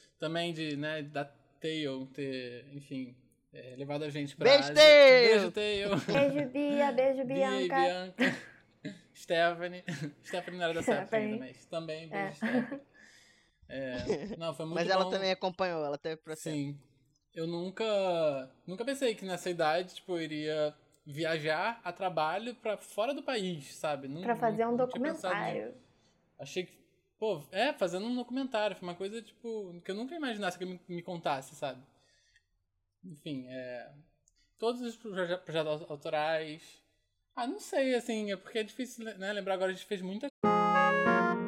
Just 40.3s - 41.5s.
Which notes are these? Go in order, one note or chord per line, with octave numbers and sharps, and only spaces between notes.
F3 G#3 G#4
C#5
F#3 A#3 F4